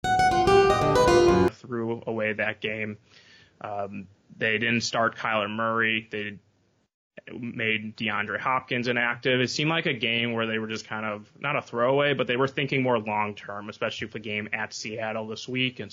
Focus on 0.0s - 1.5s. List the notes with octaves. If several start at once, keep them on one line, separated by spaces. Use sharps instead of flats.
F#5
F#5
F4
G4
D#5
D3
B4
F4
F#2